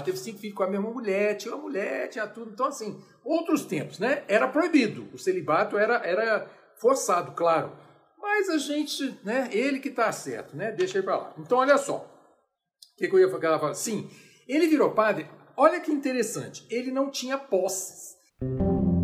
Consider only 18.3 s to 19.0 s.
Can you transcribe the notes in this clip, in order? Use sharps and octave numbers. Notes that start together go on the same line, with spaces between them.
C3
F2 G3
F2